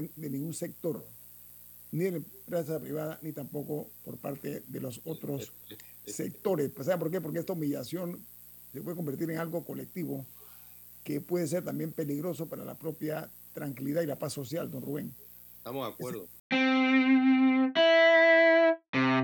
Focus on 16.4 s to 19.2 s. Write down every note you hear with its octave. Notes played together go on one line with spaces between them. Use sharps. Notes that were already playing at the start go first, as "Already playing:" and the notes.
C4
E4
C3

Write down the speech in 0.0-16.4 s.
de ningún sector, ni de la empresa privada, ni tampoco por parte de los otros sectores. ¿Saben por qué? Porque esta humillación se puede convertir en algo colectivo que puede ser también peligroso para la propia tranquilidad y la paz social, don Rubén. Estamos de acuerdo.